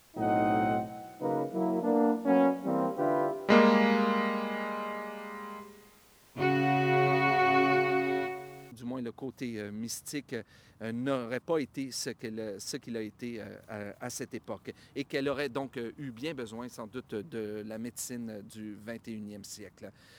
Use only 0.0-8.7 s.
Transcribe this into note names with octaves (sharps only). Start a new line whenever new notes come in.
B1 A2 C4 D#4 D#5 F#5
C#3 F#3 A#3 D#4 B4
F#3 A#3 E4
A#3 B3 D4
F#3 A#3 B3 C#4
E3 G3 A#3 C4
D3 D4 E4 F4 G4 B4
G3 G#3 A#3
C#3 F#4